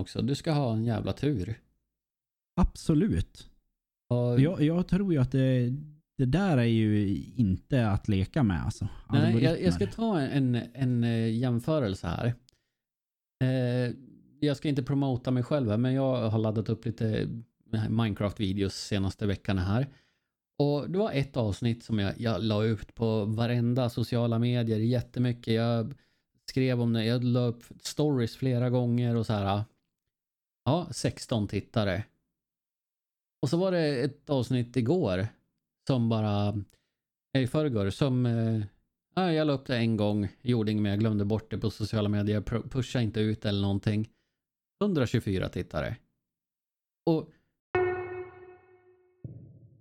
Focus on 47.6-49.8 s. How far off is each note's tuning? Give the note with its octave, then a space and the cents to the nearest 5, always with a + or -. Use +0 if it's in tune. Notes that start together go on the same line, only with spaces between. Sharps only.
F#4 -30